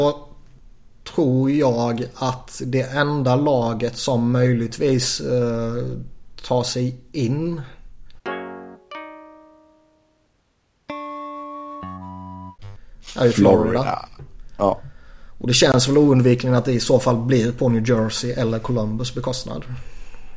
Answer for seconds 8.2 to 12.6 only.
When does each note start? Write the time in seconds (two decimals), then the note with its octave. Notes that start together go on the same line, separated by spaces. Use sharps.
8.26 F#2 A#3 F#4 G#4 C#5
8.91 D#4 D5
10.90 D4 C#6
11.83 F#2
12.01 B5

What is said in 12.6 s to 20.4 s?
är ju Florida. Ja. Och det känns väl oundvikligen att det i så fall blir på New Jersey eller Columbus bekostnad.